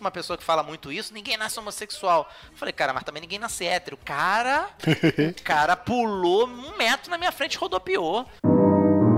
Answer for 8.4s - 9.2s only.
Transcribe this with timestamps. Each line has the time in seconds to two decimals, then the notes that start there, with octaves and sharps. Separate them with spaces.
8.44 G2 E3 G3 D#4
8.58 D#4
8.71 D#4
9.01 A#2 G#3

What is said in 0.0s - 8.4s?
pra uma pessoa que fala muito isso, ninguém nasce homossexual. Eu falei, cara, mas também ninguém nasce hétero. Cara. o cara pulou um metro na minha frente e rodopiou.